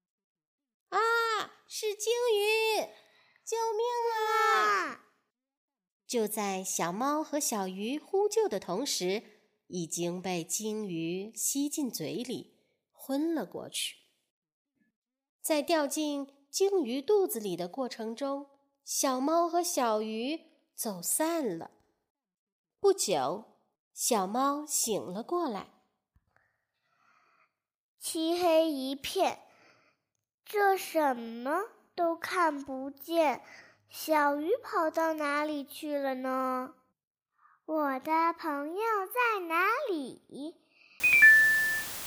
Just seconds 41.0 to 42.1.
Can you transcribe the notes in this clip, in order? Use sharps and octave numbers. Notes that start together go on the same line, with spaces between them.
D#7
D7
A6